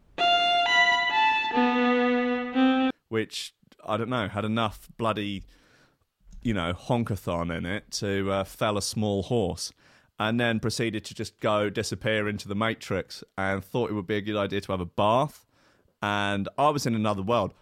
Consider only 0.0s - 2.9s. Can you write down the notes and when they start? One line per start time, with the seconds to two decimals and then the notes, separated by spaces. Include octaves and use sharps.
0.18 F5
0.68 B5
1.11 A5
1.54 B3
2.55 C4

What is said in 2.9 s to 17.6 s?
which I don't know had enough bloody, you know, honkathon in it to uh, fell a small horse and then proceeded to just go disappear into the matrix and thought it would be a good idea to have a bath and I was in another world.